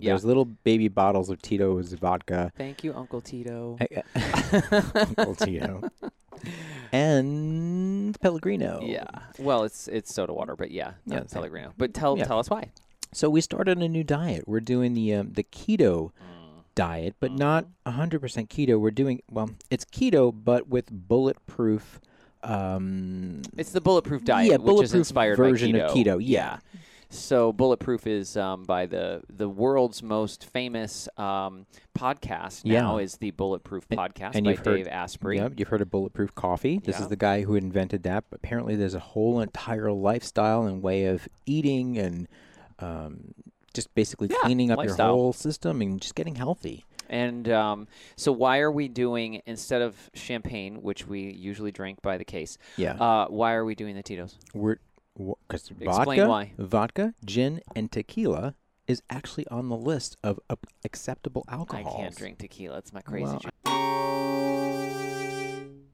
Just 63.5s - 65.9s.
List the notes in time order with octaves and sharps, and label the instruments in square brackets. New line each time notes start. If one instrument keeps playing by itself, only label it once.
[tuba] C#3 [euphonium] C#4 [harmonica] G4 [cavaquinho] A#5 C#6